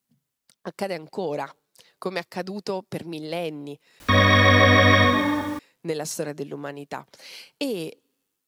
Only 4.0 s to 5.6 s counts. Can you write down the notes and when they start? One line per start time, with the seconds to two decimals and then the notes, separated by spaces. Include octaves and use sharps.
4.09 G2 B3 C#5 D#5 C#6 A#6
5.13 D4